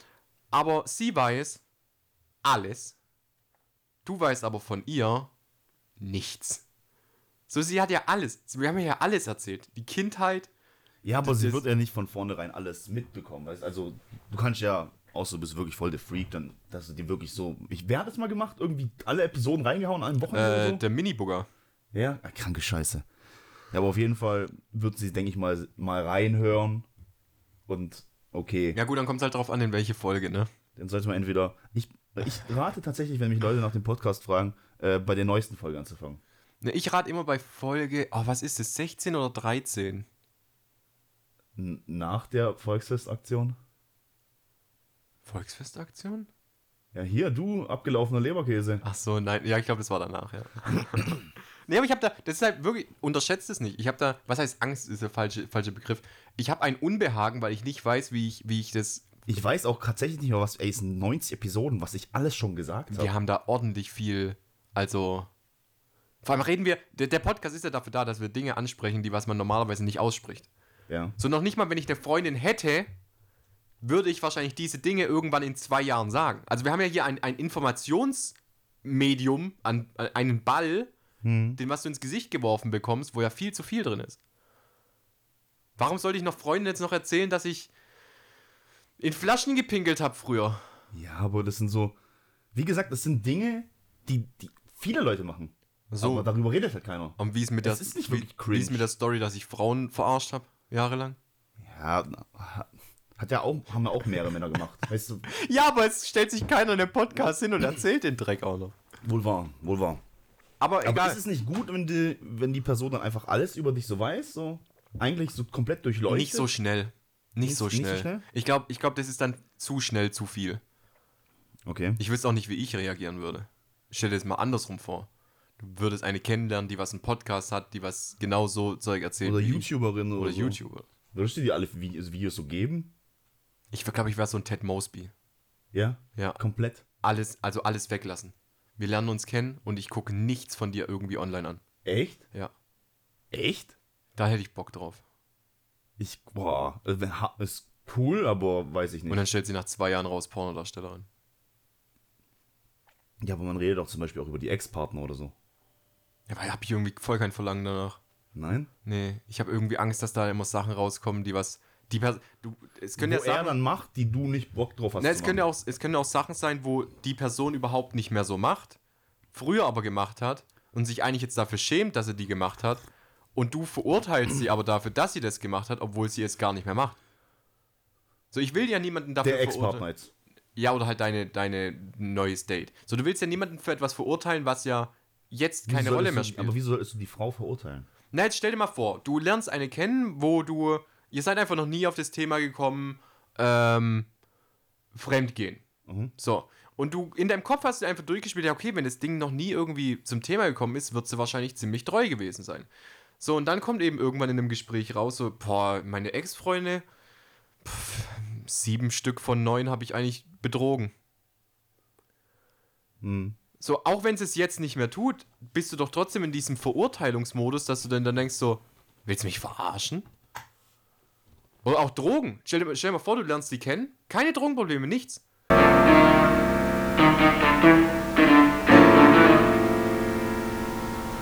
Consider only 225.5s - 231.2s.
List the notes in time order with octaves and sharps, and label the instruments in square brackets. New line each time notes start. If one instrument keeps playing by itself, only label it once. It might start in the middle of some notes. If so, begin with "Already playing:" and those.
Already playing: [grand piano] C2 C3 F3 A#3 C#4
[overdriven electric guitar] D3
D#3
D#3
D#3
D3
E3
D#3
D3
[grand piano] A2 F3 A#3 C#4 E4 [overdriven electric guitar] D3
[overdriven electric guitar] D3
E3
D#3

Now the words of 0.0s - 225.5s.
Aber sie weiß alles. Du weißt aber von ihr nichts. So, sie hat ja alles. Wir haben ja alles erzählt. Die Kindheit, Ja, aber sie wird ja nicht von vornherein alles mitbekommen. Weißt? Also, du kannst ja, außer du bist wirklich voll der Freak, dann, dass du die wirklich so. Ich, wer hat das mal gemacht? Irgendwie alle Episoden reingehauen an einem Wochenende äh, so? der Mini-Bugger. Ja, kranke Scheiße. Ja, aber auf jeden Fall wird sie, denke ich mal, mal reinhören. Und okay, Ja gut, dann kommt es halt drauf an, in welche Folge, ne? dann sollte man entweder. Ich, ich rate tatsächlich, wenn mich Leute nach dem Podcast fragen, äh, bei der neuesten Folge anzufangen. ne ich rate immer bei Folge, oh, was ist das, 16 oder 13? N nach der Volksfestaktion. Volksfestaktion? Ja, hier, du, abgelaufener Leberkäse. Ach so, nein, ja, ich glaube, das war danach, ja. nee, aber ich habe da, das ist halt wirklich, unterschätzt es nicht. Ich habe da, was heißt Angst, ist der falsche, falsche Begriff. Ich habe ein Unbehagen, weil ich nicht weiß, wie ich, wie ich das, Ich weiß auch tatsächlich nicht mehr, was, ey, es sind 90 Episoden, was ich alles schon gesagt habe. wir haben da ordentlich viel, also, vor allem reden wir, der, der Podcast ist ja dafür da, dass wir Dinge ansprechen, die was man normalerweise nicht ausspricht. Ja. So noch nicht mal, wenn ich eine Freundin hätte, würde ich wahrscheinlich diese Dinge irgendwann in zwei Jahren sagen. Also wir haben ja hier ein, ein Informationsmedium, an, an einen Ball, den was du ins Gesicht geworfen bekommst, wo ja viel zu viel drin ist. Warum sollte ich noch Freunden jetzt noch erzählen, dass ich in Flaschen gepinkelt habe früher? Ja, aber das sind so, wie gesagt, das sind Dinge, die, die viele Leute machen. So. Aber darüber redet halt keiner. Und wie ist mit der, Das ist nicht wie, wirklich wie ist cringe. mit der Story, dass ich Frauen verarscht habe, jahrelang? Ja, hat ja auch, haben ja auch mehrere Männer gemacht. Weißt du, Ja, aber es stellt sich keiner in den Podcast hin und erzählt den Dreck auch noch. wohl wahr, wohl wahr. Aber Aber egal. ist es nicht gut, wenn die, wenn die Person dann einfach alles über dich so weiß, so eigentlich so komplett durchleuchtet? Nicht so schnell. Nicht, Nicht- so nicht so schnell. schnell? Ich glaube, ich glaub, das ist dann zu schnell zu viel. Okay. Ich wüsste auch nicht, wie ich reagieren würde. Stell dir das mal andersrum vor. Du würdest eine kennenlernen, die was einen Podcast hat, die was genau so Zeug erzählt. Oder. YouTuberin oder, Oder so. YouTuber. Würdest du dir alle Videos, Videos so geben? Ich glaube, ich wäre so ein Ted Mosby. Ja? Ja. Komplett. Alles, also alles weglassen. Wir lernen uns kennen und ich gucke nichts von dir irgendwie online an. Echt? Ja. Echt? Da hätte ich Bock drauf. Ich, boah, ha- ist cool, aber weiß ich nicht. Und dann stellt sie nach zwei Jahren raus Pornodarstellerin. ja, aber man redet auch zum Beispiel auch über die Ex-Partner oder so. Ja, weil hab ich irgendwie voll kein Verlangen danach. Nein? Nee, ich habe irgendwie Angst, dass da immer Sachen rauskommen, die was. Die Pers du, es können Wo ja er Sachen, dann macht, die du nicht Bock drauf hast. Zu es, können ja auch, es können ja auch Sachen sein, wo die Person überhaupt nicht mehr so macht, früher aber gemacht hat und sich eigentlich jetzt dafür schämt, dass er die gemacht hat Und du verurteilst sie aber dafür, dass sie das gemacht hat, obwohl sie es gar nicht mehr macht. So, ich will ja niemanden dafür Der Ex-Partner jetzt. Ja, oder halt deine, deine neues Date. So, du willst ja niemanden für etwas verurteilen, was ja jetzt keine Rolle mehr du- spielt. Aber wieso solltest du die Frau verurteilen? Na, jetzt stell dir mal vor, du lernst eine kennen, wo du, ihr seid einfach noch nie auf das Thema gekommen, ähm, Fremdgehen. Mhm. So. Und du, in deinem Kopf hast du einfach durchgespielt, ja, okay, wenn das Ding noch nie irgendwie zum Thema gekommen ist, wird sie wahrscheinlich ziemlich treu gewesen sein. So, und dann kommt eben irgendwann in einem Gespräch raus, so, boah, meine Ex-Freunde, sieben Stück von neun habe ich eigentlich betrogen. Hm. So, auch wenn sie es jetzt nicht mehr tut, bist du doch trotzdem in diesem Verurteilungsmodus, dass du dann, dann denkst so, willst du mich verarschen? Oder auch Drogen. Stell dir, stell dir mal vor, du lernst die kennen, keine Drogenprobleme, nichts.